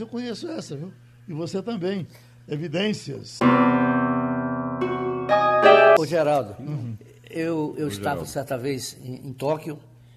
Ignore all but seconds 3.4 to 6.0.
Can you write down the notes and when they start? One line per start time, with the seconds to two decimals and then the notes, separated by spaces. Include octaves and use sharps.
3.41 E2 C3
4.81 F#4
5.29 D#5 G#5 D#6
5.62 G4 G#4 D5 E5 G5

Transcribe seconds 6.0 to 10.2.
Ô, Geraldo, uhum. eu, eu Ô, estava Geraldo. certa vez em, em, Tóquio